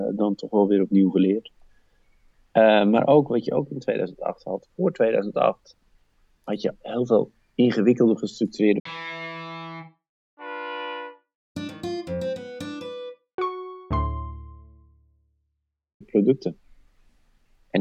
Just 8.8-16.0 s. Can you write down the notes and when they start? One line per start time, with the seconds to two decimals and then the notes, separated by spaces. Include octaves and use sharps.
8.86 E3
10.39 D4 F4 B4
11.56 D4
11.69 D#3
11.83 F4
12.07 F2
12.21 C4
12.36 B3
12.60 D4
12.81 B4
13.38 F#4 C#6
13.91 D2 A2 C6